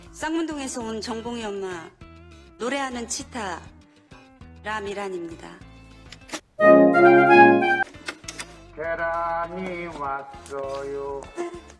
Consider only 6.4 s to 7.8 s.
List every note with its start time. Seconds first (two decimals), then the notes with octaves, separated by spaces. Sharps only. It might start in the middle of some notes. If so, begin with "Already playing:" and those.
6.60 A#2 F3 G#3 C#4 F4 D#5
6.94 C#3 G#3 C#4 F4 F5
7.05 G5
7.16 F5
7.28 A#2 G#3 C#4 F4 G#5
7.62 G5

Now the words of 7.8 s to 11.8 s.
계란이 왔어요.